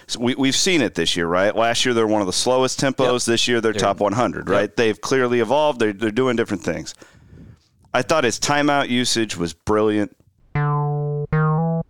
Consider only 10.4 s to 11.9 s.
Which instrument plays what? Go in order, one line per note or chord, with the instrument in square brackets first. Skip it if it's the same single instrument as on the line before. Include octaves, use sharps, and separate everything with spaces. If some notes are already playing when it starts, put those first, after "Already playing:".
[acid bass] D3
D#3
E3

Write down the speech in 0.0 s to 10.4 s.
we we've seen it this year right? Last year they're one of the slowest tempos. This year they're, top 100 right? They've clearly evolved. They're, they're doing different things. I thought his timeout usage was brilliant.